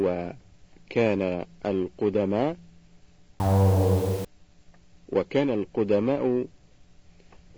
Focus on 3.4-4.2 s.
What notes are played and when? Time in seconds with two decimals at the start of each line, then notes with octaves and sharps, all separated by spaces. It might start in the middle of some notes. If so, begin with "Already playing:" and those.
Already playing: G2
3.66 F#2
3.75 G2
3.83 F#2
3.92 G2